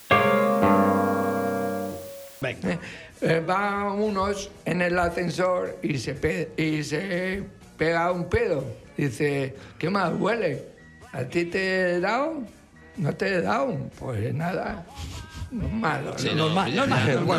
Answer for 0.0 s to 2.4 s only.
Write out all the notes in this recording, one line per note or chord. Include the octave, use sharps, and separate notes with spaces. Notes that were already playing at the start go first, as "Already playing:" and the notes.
C3 G#3 A#3 C#5 F5 D6
G2